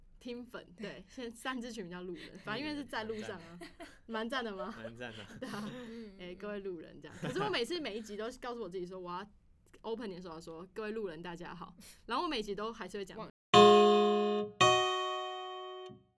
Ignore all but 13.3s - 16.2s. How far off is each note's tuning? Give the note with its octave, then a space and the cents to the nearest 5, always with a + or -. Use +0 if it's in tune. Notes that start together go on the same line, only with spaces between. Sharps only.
G#3 +0 F4 +40
F#4 +0 D#5 +0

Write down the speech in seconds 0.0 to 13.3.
听粉，对， 现在擅自取名叫路人，反正因为是在路上啊，蛮赞的吗？蛮赞的。对啊，嗯，哎、各位路人这样。可是我每次每一集都告诉我自己说，我要 open 的时候说，各位路人大家好，然后我每集都还是会讲